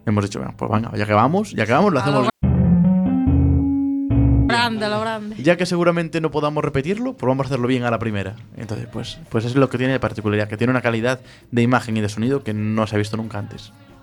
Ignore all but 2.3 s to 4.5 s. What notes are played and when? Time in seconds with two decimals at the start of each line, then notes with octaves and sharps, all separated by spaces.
2.43 E2 C3 G3
2.55 F#3
2.64 F3
2.84 F#3
3.06 C4
3.27 E2 C3 C#4
4.10 C2 A#2 C#4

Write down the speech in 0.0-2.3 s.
Hemos dicho, "Bueno, pues venga, ya que vamos, ya que vamos, lo A hacemos lo